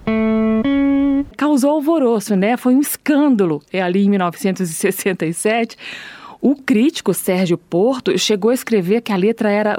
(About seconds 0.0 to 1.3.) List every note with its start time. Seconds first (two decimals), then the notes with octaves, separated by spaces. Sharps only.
0.07 A3
0.64 C#4